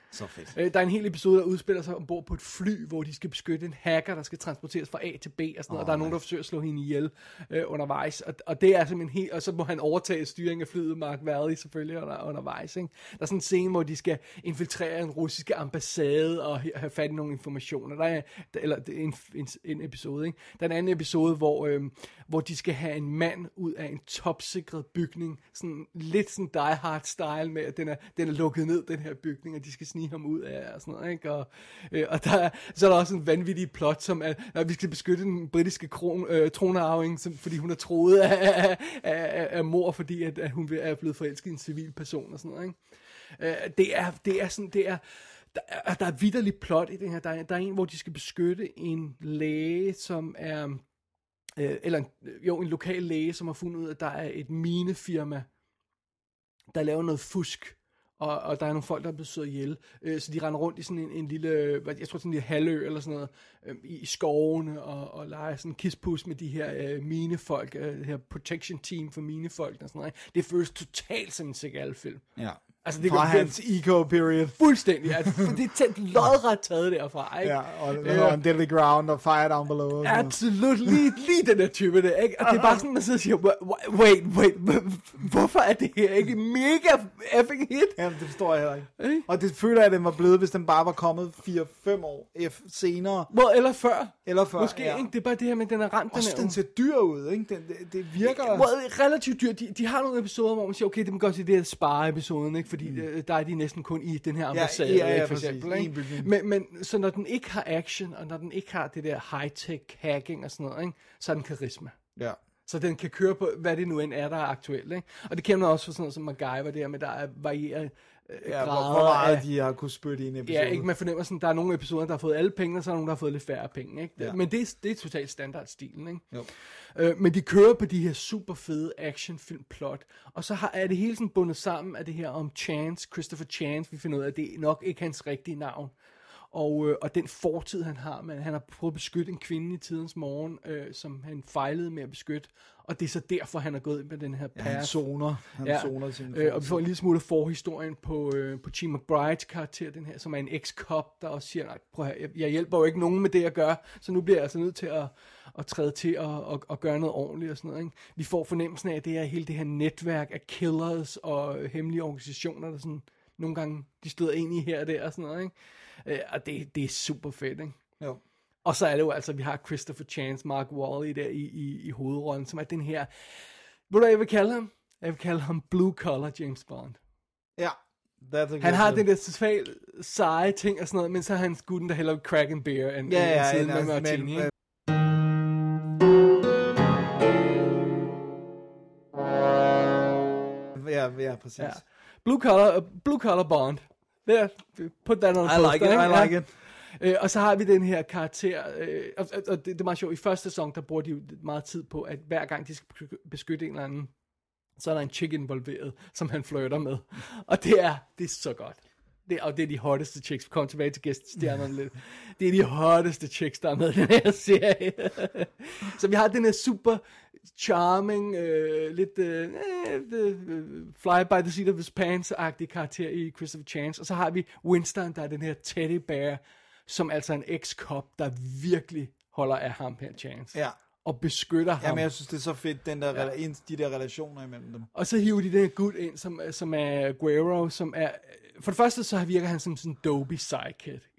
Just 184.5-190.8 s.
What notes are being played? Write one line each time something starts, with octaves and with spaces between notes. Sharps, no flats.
D#3
F3 F#4 A#5
B3
F2 C#3 G#3 G#4
C#3 F3 E4 G#4 A4 D5
E2 G#2 C#3